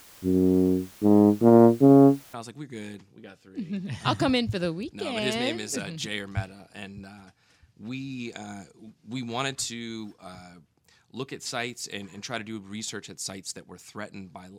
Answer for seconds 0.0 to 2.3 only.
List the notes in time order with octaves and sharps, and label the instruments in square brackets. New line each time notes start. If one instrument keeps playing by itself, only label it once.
[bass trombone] F#2
G#2
A#2
C#3